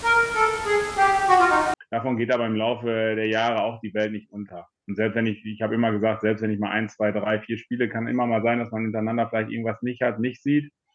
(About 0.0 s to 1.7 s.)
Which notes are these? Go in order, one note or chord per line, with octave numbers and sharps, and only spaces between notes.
A#4
A4
G#4
G4
F#4
F4
D#4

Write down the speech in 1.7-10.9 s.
davon geht aber im Laufe der Jahre auch die Welt nicht unter. Und selbst wenn ich, ich habe immer gesagt, selbst wenn ich mal ein, zwei, drei, vier Spiele, kann immer mal sein, dass man hintereinander vielleicht irgendwas nicht hat, nicht sieht.